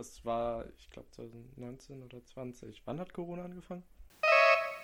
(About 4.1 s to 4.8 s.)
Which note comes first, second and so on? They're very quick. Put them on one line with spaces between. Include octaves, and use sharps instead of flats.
D#5 E5 C#5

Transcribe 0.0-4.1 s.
Das war, ich glaube, 2019 oder 20. Wann hat Corona angefangen?